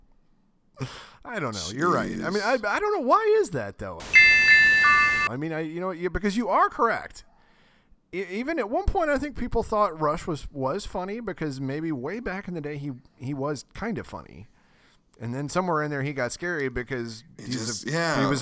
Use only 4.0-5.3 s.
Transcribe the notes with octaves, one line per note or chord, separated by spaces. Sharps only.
A6 C7 E7
A6 C7 E7
D6 F#6 A6